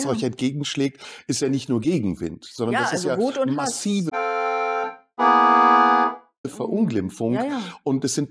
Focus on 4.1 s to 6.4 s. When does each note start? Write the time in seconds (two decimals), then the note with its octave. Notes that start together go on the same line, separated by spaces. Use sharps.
4.13 C4 A4 F5 G5
5.19 A#3 B3 E4 G#4